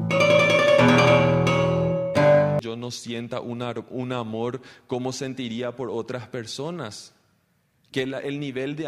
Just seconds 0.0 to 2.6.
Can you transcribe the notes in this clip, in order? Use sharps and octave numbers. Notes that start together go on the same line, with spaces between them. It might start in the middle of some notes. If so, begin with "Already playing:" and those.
Already playing: A2 E3
C#5
D5
C#5
D5
C#5
D5
C#5
E2 B2 D5
C#5
D5
C#5
C#5
G2 D3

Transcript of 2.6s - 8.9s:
yo no sienta un amor como sentiría por otras personas que el nivel de